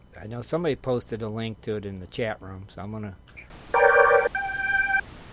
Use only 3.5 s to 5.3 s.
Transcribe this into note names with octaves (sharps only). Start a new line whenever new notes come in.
A#4 B4 C#5 D5 G5
G5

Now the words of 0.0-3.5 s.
I know somebody posted a link to it in the chat room, so I'm gonna